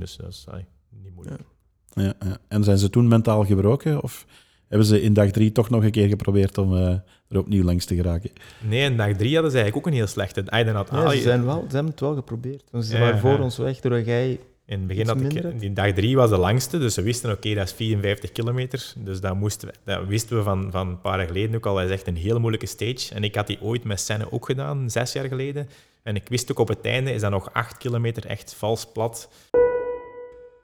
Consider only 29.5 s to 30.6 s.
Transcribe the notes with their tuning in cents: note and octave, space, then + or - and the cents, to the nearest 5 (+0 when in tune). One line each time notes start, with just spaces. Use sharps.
B4 -15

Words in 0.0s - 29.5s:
Dus dat is ey, niet moeilijk. ja, ja. En zijn ze toen mentaal gebroken? Of hebben ze in dag drie toch nog een keer geprobeerd om eh, er opnieuw langs te geraken? Nee, in dag drie hadden ze eigenlijk ook een heel slechte. Dan had Ja, ze, zijn wel, ze hebben het wel geprobeerd. Want ze Ja, waren voor ja. ons weg, doordat jij... In het begin had ik, die dag drie was de langste, dus ze wisten, oké, dat is 54 kilometer. Dus dat, moesten we, dat wisten we van, van een paar jaar geleden ook al. Dat is echt een heel moeilijke stage. En ik had die ooit met Senne ook gedaan, zes jaar geleden. En ik wist ook op het einde, is dat nog acht kilometer echt vals plat